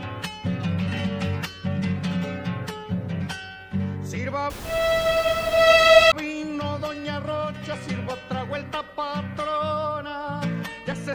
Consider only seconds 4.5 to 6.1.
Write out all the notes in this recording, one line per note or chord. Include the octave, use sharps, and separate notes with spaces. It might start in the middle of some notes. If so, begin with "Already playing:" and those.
E5
E5